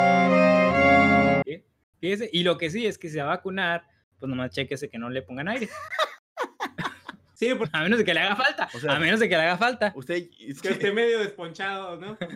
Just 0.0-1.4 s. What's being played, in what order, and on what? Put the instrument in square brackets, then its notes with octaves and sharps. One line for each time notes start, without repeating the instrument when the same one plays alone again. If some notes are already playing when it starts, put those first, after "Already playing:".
Already playing: [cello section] C3 F#3 C4 C#5 F5
C5 D#5
F2 C#3 G#3 C#5 F5